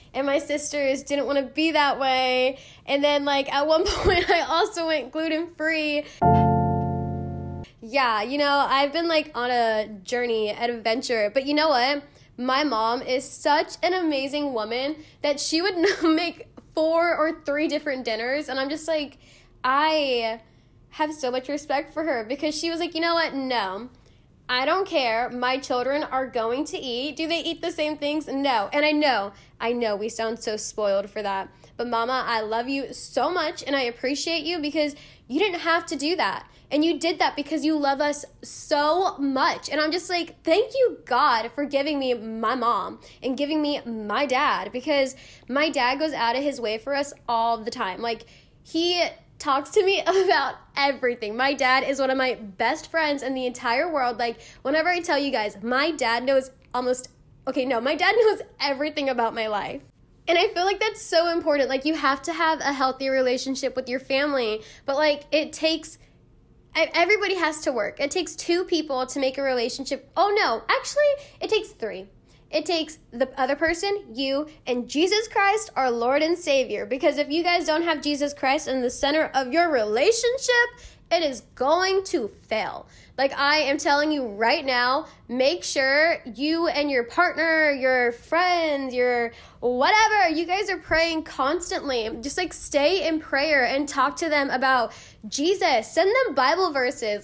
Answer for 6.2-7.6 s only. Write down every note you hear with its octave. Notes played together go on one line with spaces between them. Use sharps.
F2 C#3 A3 F5 A5